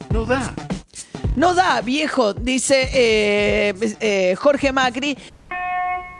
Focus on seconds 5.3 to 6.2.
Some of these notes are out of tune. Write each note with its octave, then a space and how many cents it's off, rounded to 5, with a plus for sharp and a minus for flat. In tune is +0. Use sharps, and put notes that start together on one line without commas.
F#4 -35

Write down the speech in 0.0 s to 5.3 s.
No da. No da, viejo, dice eh, eh, Jorge Macri,